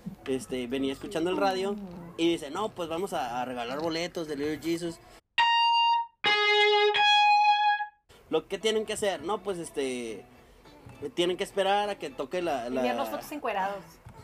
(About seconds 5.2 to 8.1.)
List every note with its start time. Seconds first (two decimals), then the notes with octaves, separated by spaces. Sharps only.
5.39 A#5
6.26 G#4
6.96 G#5